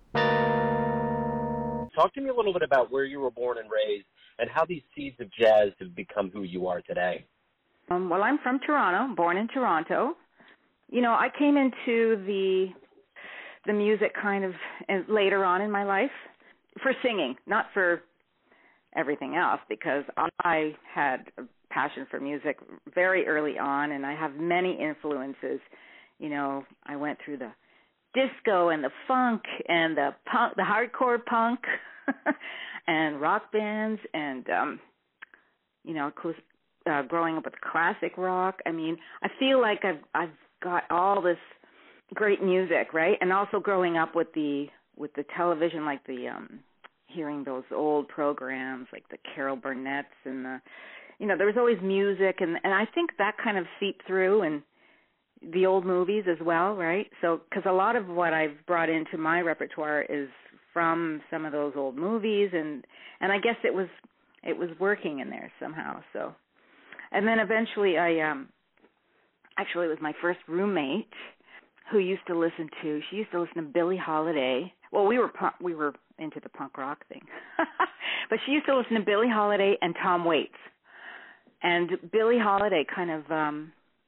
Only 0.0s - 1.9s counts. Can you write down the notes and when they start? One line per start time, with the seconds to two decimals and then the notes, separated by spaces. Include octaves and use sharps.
0.14 D2 A#3 B4 D#5 A#5 A6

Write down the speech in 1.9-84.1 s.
Talk to me a little bit about where you were born and raised, and how these seeds of jazz have become who you are today. Um, well, I'm from Toronto, born in Toronto. You know, I came into the the music kind of later on in my life for singing, not for everything else, because I had a passion for music very early on and I have many influences. You know, I went through the disco and the funk and the punk the hardcore punk and rock bands and um you know, uh, growing up with classic rock. I mean, I feel like I've I've got all this great music, right? And also growing up with the with the television like the um hearing those old programs like the Carol Burnett's and the you know there was always music and and I think that kind of seeped through and the old movies as well, right? So cuz a lot of what I've brought into my repertoire is from some of those old movies and and I guess it was it was working in there somehow. So and then eventually I um actually, it was my first roommate who used to listen to. She used to listen to Billie Holiday. Well, we were punk, we were into the punk rock thing, but she used to listen to Billie Holiday and Tom Waits. And Billie Holiday kind of um